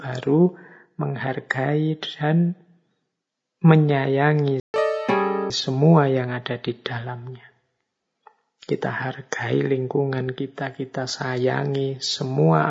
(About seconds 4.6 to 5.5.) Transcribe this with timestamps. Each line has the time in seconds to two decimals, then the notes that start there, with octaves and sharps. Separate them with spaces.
4.74 A4 D5 D#5
5.08 G3 C#4 G#4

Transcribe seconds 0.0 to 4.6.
baru menghargai dan menyayangi